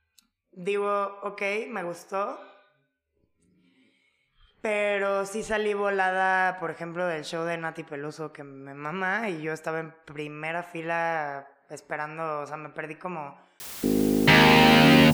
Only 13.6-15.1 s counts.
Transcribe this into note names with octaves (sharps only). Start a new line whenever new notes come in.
G#1
D#2
F#2